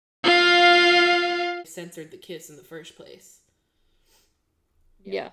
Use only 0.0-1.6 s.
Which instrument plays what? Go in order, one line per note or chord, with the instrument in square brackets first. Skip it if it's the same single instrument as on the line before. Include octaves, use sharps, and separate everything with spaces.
[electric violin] F4 F5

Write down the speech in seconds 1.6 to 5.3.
censored the kiss in the first place. Yeah.